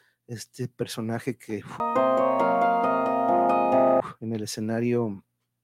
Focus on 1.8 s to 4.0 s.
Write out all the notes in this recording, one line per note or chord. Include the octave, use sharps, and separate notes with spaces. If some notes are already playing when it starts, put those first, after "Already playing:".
Already playing: A#3 D#5
C3 C5
C#5
F#3 A#3 F5
F5
C3 D#5
D#5
F3 G#3
D#5
C3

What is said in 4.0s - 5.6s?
en el escenario